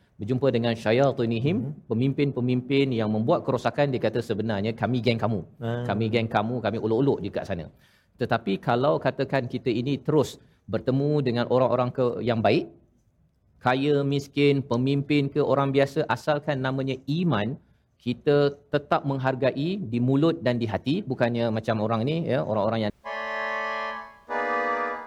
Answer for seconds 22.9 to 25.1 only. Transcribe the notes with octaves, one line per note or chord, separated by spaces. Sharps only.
A3 C#5 D5 G#5 B5 C6
A#3 B3 D#4 G#4 B4 D5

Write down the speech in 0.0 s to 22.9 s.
berjumpa dengan syayatinihim hmm. pemimpin-pemimpin yang membuat kerosakan dia kata sebenarnya kami geng kamu hmm. kami geng kamu kami uluk-uluk dekat sana tetapi kalau katakan kita ini terus bertemu dengan orang-orang ke yang baik kaya miskin pemimpin ke orang biasa asalkan namanya iman kita tetap menghargai di mulut dan di hati bukannya macam orang ni ya orang-orang yang